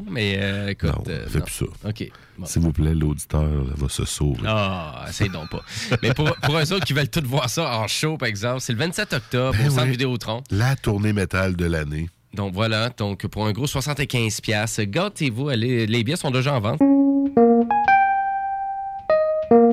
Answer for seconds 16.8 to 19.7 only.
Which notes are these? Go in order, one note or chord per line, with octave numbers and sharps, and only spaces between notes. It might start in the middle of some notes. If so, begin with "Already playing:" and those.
C#4
A#3
G#5
G5
D#5
A#3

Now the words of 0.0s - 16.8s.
mais euh, écoute. Non, euh, fais non. plus ça. OK. bon. S'il vous plaît, l'auditeur va se sauver. Ah, essaye donc pas. Mais pour, pour eux autres qui veulent tout voir ça en show, par exemple, c'est le 27 octobre Ben au Centre oui. Vidéotron. La tournée métal de l'année. Donc voilà, donc pour un gros 75 pièces, gâtez-vous, allez, les billets sont déjà en vente,